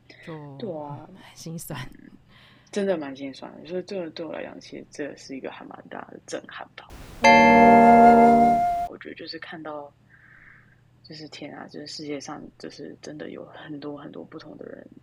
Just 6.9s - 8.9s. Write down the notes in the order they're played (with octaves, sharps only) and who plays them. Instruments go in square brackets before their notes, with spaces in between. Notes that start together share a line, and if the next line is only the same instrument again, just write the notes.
[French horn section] G2 D#3 A#3 [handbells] C#5 A5 C7 [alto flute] F5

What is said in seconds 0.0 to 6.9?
就对啊，心酸，真的蛮心酸的。所以这个对我来讲，其实这是一个还蛮大的震撼吧。